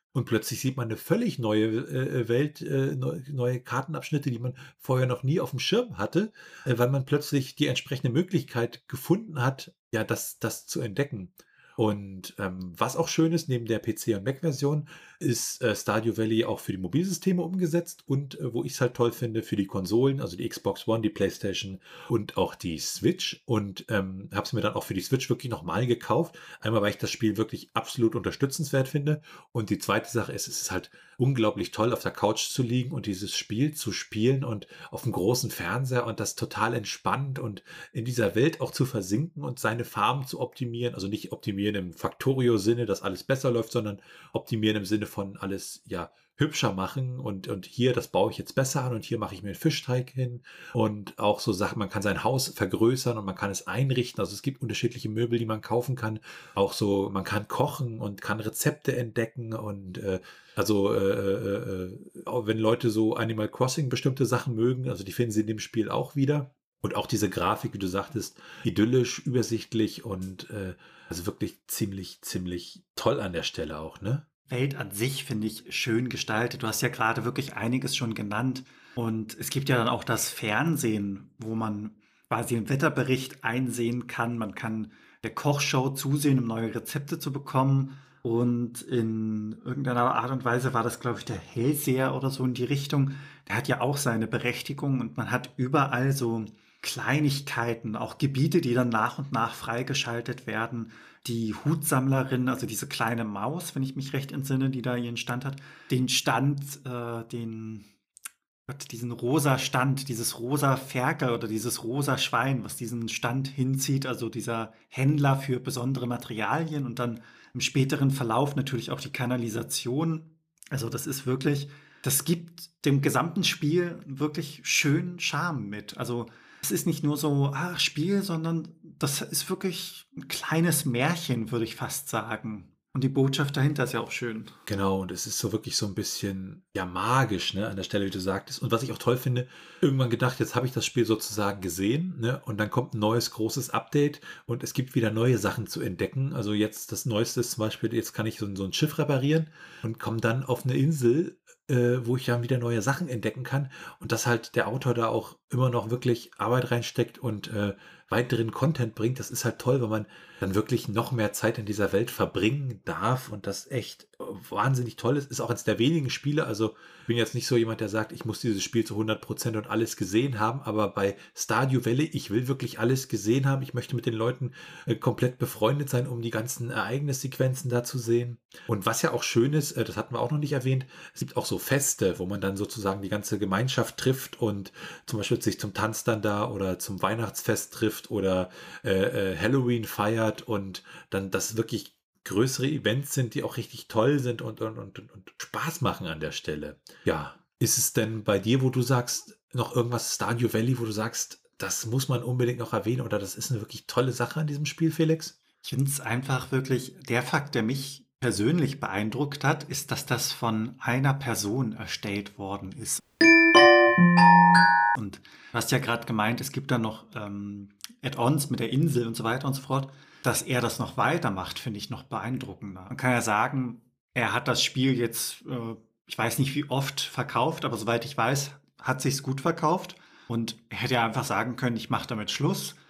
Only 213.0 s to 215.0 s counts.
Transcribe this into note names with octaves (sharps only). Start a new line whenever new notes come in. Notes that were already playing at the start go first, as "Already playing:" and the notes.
E4 A6 D7
F4 D5 F#5 C6 A6 A#6
F3
G#5 A#5 A6
F#6 G#6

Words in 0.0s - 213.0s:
Und plötzlich sieht man eine völlig neue äh, Welt, äh, neue Kartenabschnitte, die man vorher noch nie auf dem Schirm hatte, äh, weil man plötzlich die entsprechende Möglichkeit gefunden hat, ja, das, das zu entdecken. Und ähm, was auch schön ist, neben der PC- und Mac-Version, ist äh, Stardew Valley auch für die Mobilsysteme umgesetzt und äh, wo ich es halt toll finde, für die Konsolen, also die Xbox One, die PlayStation und auch die Switch. Und ähm, habe es mir dann auch für die Switch wirklich nochmal gekauft. Einmal, weil ich das Spiel wirklich absolut unterstützenswert finde. Und die zweite Sache ist, es ist halt unglaublich toll, auf der Couch zu liegen und dieses Spiel zu spielen und auf dem großen Fernseher und das total entspannt und in dieser Welt auch zu versinken und seine Farben zu optimieren. Also nicht optimieren optimieren im Factorio-Sinne, dass alles besser läuft, sondern optimieren im Sinne von alles, ja, hübscher machen und, und hier, das baue ich jetzt besser an und hier mache ich mir einen Fischteig hin. Und auch so Sachen, man kann sein Haus vergrößern und man kann es einrichten, also es gibt unterschiedliche Möbel, die man kaufen kann, auch so, man kann kochen und kann Rezepte entdecken und äh, also äh, äh, äh wenn Leute so Animal Crossing bestimmte Sachen mögen, also die finden sie in dem Spiel auch wieder. Und auch diese Grafik, wie du sagtest, idyllisch, übersichtlich und äh, also wirklich ziemlich, ziemlich toll an der Stelle auch, ne? Welt an sich finde ich schön gestaltet. Du hast ja gerade wirklich einiges schon genannt. Und es gibt ja dann auch das Fernsehen, wo man quasi einen Wetterbericht einsehen kann. Man kann der Kochshow zusehen, um neue Rezepte zu bekommen. Und in irgendeiner Art und Weise war das, glaube ich, der Hellseher oder so in die Richtung. Der hat ja auch seine Berechtigung und man hat überall so Kleinigkeiten, auch Gebiete, die dann nach und nach freigeschaltet werden. Die Hutsammlerin, also diese kleine Maus, wenn ich mich recht entsinne, die da ihren Stand hat, den Stand, äh, den diesen rosa Stand, dieses rosa Ferkel oder dieses rosa Schwein, was diesen Stand hinzieht, also dieser Händler für besondere Materialien und dann im späteren Verlauf natürlich auch die Kanalisation. Also das ist wirklich, das gibt dem gesamten Spiel wirklich schönen Charme mit. Also es ist nicht nur so, ach, Spiel, sondern das ist wirklich ein kleines Märchen, würde ich fast sagen. Und die Botschaft dahinter ist ja auch schön. Genau, und es ist so wirklich so ein bisschen, ja, magisch, ne, an der Stelle, wie du sagtest. Und was ich auch toll finde, irgendwann gedacht, jetzt habe ich das Spiel sozusagen gesehen, ne, und dann kommt ein neues großes Update und es gibt wieder neue Sachen zu entdecken. Also jetzt das Neueste ist zum Beispiel, jetzt kann ich so, so ein Schiff reparieren und komme dann auf eine Insel, äh, wo ich dann wieder neue Sachen entdecken kann. Und dass halt der Autor da auch immer noch wirklich Arbeit reinsteckt und äh, weiteren Content bringt, das ist halt toll, wenn man dann wirklich noch mehr Zeit in dieser Welt verbringen darf und das echt wahnsinnig toll ist. Ist auch eines der wenigen Spiele, also bin jetzt nicht so jemand, der sagt, ich muss dieses Spiel zu 100 Prozent und alles gesehen haben, aber bei Stardew Valley, ich will wirklich alles gesehen haben. Ich möchte mit den Leuten äh, komplett befreundet sein, um die ganzen Ereignissequenzen da zu sehen. Und was ja auch schön ist, äh, das hatten wir auch noch nicht erwähnt, es gibt auch so Feste, wo man dann sozusagen die ganze Gemeinschaft trifft und zum Beispiel sich zum Tanz dann da oder zum Weihnachtsfest trifft oder äh, äh, Halloween feiert und dann das wirklich größere Events sind, die auch richtig toll sind und, und, und, und Spaß machen an der Stelle. Ja, ist es denn bei dir, wo du sagst, noch irgendwas Stadio Valley, wo du sagst, das muss man unbedingt noch erwähnen oder das ist eine wirklich tolle Sache an diesem Spiel, Felix? Ich finde es einfach wirklich der Fakt, der mich persönlich beeindruckt hat, ist, dass das von einer Person erstellt worden ist.